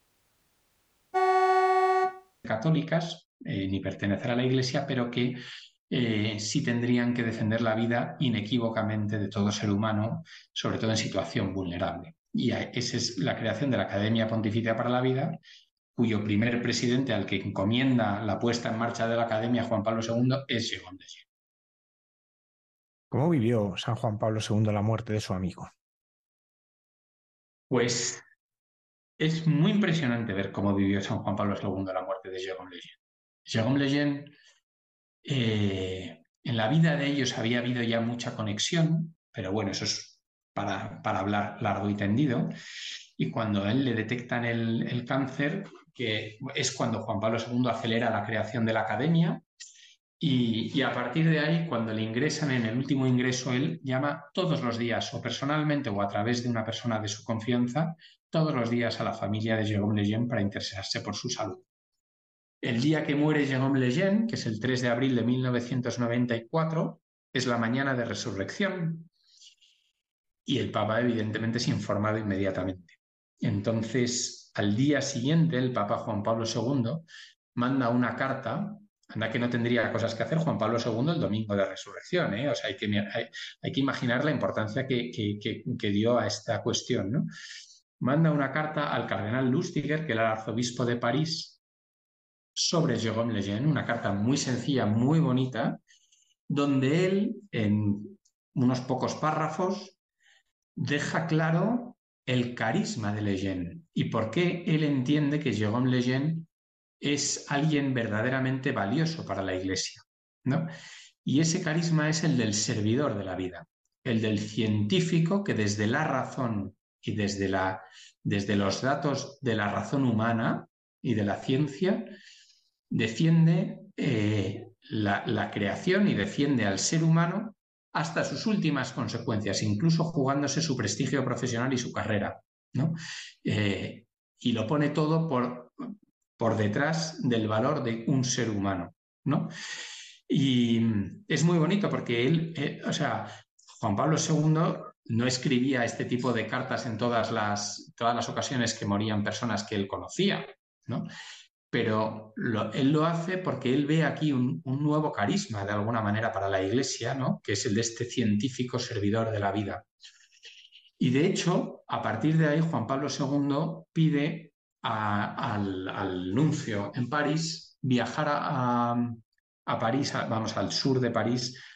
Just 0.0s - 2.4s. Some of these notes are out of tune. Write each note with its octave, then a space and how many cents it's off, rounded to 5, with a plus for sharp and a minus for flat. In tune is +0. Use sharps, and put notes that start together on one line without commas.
F#4 +35 F#5 +0 A5 -20